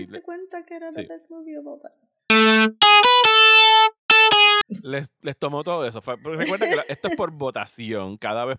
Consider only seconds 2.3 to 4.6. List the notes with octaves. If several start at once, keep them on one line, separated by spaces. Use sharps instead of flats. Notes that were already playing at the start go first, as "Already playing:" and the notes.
Already playing: A3
G#4
B4
A4
A4
G#4